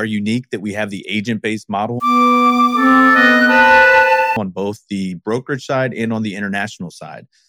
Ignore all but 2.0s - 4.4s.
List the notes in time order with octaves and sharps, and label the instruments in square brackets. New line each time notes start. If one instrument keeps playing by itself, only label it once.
[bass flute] B3 [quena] D6
[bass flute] C4 [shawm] A4
[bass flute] B3 [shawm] D#5 [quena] F#6
[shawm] B4 [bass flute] C5 [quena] A5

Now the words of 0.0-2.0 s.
unique that we have the agent based model